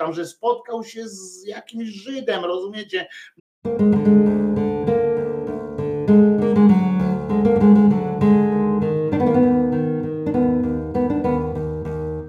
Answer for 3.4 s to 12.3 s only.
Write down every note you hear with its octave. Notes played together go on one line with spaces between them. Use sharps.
D2 A#3
G#3
F#3
D3
G#3
D2
D3
D3 A#3
D2
D2
D3
D3 G#3
D3 A#3
G#3
D2 F#3
D2
D3 G#3
A#3
F#3
D2 G#3
G#3
D3 F#3
D3 G#3
D#2
D#3
D#3 D4
B3
A#3
B3
D#2
D#3
D#3
D4
D#2 B3
D#2
D#2 B3
D4
D#2 B3
D#2
D#2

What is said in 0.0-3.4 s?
tam, że spotkał się z jakimś Żydem, rozumiecie?